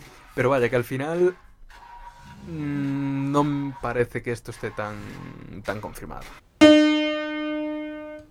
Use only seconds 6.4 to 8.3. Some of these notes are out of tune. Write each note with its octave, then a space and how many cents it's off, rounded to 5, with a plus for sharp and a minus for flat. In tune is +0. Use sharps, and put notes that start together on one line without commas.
D#4 -45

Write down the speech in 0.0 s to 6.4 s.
Pero vaya, que al final mm, no me parece que esto esté tan, tan confirmado.